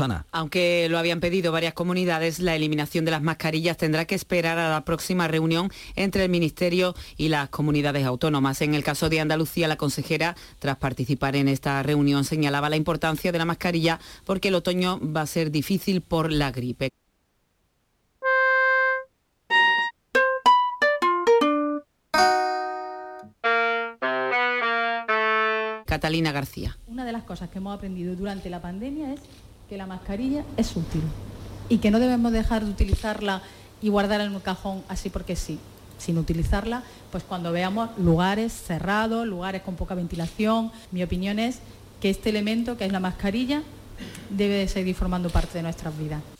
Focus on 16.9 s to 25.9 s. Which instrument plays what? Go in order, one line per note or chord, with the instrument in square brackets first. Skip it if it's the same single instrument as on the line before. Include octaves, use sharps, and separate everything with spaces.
[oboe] C5
[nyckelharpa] A#5
[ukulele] C5
B5
D5
F4
A#4
D4
[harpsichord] D#4 F#4
[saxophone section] A#3
C3
B3
A#3
A3